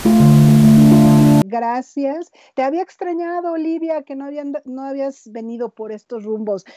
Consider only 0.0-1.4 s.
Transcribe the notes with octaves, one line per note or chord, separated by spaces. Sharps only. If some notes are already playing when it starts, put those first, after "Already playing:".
A3 F4
D3
D3
A3
A3
D4
D4 F4
D3
D4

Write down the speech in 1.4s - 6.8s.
Gracias. Te había extrañado, Olivia, que no, habían, no habías venido por estos rumbos.